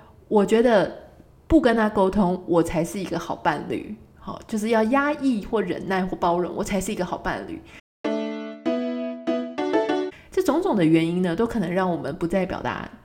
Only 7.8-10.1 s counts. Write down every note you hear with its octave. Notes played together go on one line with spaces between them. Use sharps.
A3 D4
B3 E4
B3 E4
D4 F#4
E4 A4
D4 F#4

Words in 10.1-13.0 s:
这种种的原因呢，都可能让我们不再表达